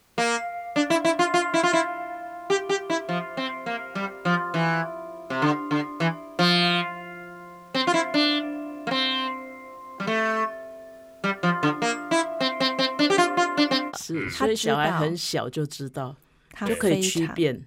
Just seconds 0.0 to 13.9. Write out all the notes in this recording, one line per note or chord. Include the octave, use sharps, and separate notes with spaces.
A#3
D4
E4
E4
F4
F4
E4
F4
E4
G4
G4
E4
F3
C4
A#3
G3
F3
E3
C3
D3
D3
E3
F3
C4
F4
E4
D4
A#3
C4
G3
A3
G3
F3
D3
A#3
E4
C4
C4
C4
D4
G4
F4
F4
D4
C4